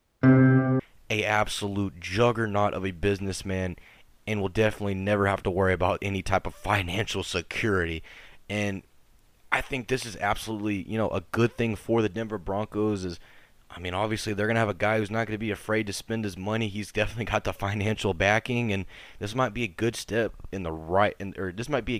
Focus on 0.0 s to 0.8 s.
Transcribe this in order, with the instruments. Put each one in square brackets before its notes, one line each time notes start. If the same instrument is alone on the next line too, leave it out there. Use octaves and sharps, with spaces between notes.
[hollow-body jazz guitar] C3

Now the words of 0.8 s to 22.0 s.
a absolute juggernaut of a businessman and will definitely never have to worry about any type of financial security. And I think this is absolutely, you know, a good thing for the Denver Broncos is I mean, obviously they're going to have a guy who's not going to be afraid to spend his money. He's definitely got the financial backing and this might be a good step in the right and or this might be a